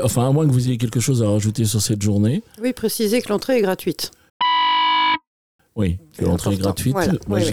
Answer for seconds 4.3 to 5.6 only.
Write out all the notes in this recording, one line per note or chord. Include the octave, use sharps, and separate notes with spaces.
D#4 B5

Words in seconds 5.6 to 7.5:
Oui, que C'est l'entrée est gratuite. Voilà. Moi, Oui, je oui.